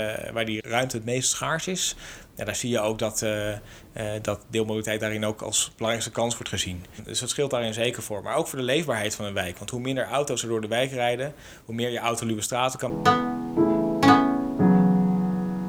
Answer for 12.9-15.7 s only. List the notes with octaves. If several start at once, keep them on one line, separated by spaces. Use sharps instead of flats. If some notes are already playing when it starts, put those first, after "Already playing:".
Already playing: E2 C#3 E3 G#3 C#4
B3
C#3 E3 A3 E4
C#4
B3
E2 C#3 F#3